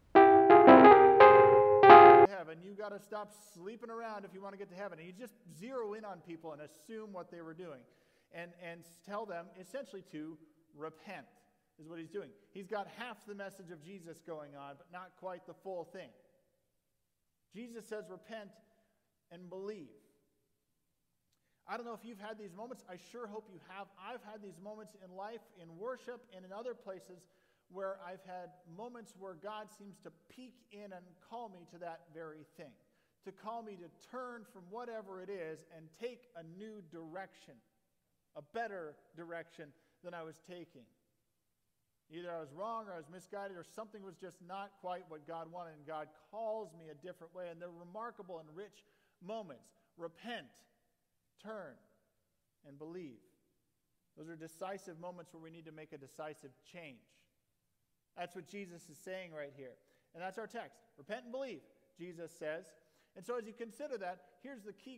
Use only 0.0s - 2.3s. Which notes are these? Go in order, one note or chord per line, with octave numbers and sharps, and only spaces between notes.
E4 G4
F4 G#4
C4 E4
A#4
G#4
G4 A#4
G#4 C5
G4
F4 G#4